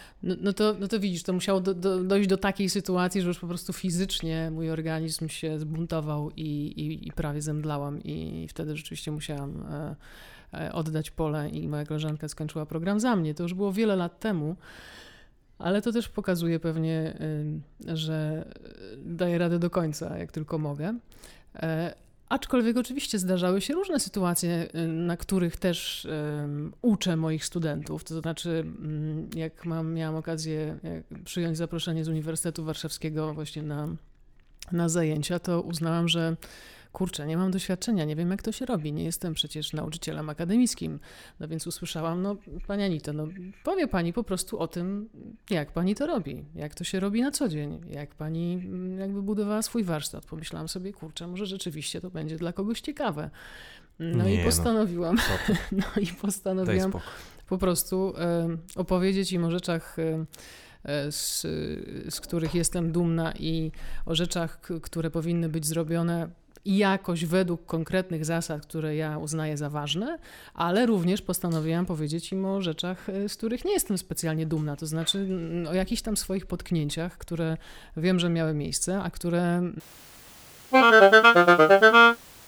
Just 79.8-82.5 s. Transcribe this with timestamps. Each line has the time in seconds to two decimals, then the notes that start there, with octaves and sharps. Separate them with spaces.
80.73 C4
80.82 A#3
80.91 A3
81.00 G3
81.12 A3
81.24 A#3
81.35 F3
81.47 F3
81.59 D#3
81.70 G3
81.82 A3
81.93 A#3